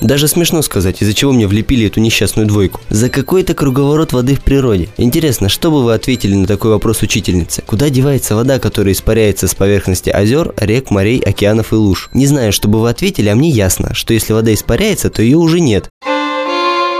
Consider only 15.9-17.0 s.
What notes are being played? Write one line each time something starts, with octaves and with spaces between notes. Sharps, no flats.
D4 C5
F4 C#5